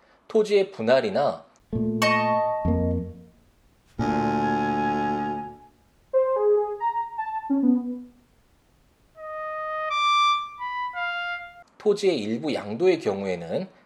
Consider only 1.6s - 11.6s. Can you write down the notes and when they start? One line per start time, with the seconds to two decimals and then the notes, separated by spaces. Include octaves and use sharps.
1.73 A#2 A3
2.02 D#5 A5 C#6
2.65 F2 A#3
3.99 D2 A#2 G#5
6.13 C5
6.36 G#4
6.57 G#4
6.80 A#5
7.18 A5
7.50 C#4
7.63 B3
9.17 D#5
9.91 D6
10.60 B5
10.95 F5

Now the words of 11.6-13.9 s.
토지의 일부 양도의 경우에는